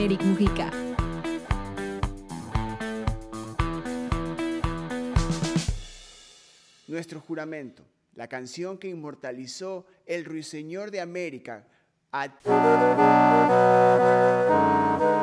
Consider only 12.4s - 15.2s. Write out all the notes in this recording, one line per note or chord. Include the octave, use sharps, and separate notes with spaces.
B2 F#3 B3 D4 G#4
A#4
B4
B2 F#3 B3 D4 G#4
A#4
B2 F#3 B3 B4
B2 F#3 B3
F#2 D3 G#3 D#4
D3 G#3 D#4 B4